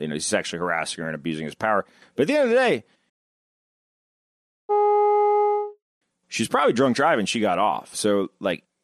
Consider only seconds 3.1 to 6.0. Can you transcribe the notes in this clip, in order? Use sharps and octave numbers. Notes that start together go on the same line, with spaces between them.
G#4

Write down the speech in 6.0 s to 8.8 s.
she's probably drunk driving. She got off. So, like,